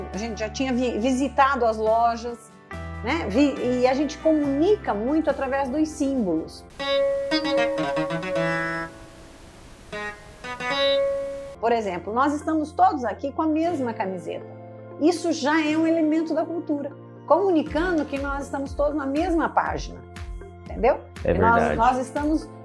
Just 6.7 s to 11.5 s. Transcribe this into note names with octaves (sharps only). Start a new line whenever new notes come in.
C#4
D#4
C#4
A#3
D#3
C#3
D#3
E3
F#3
E3
G#3
B3
B3
C#4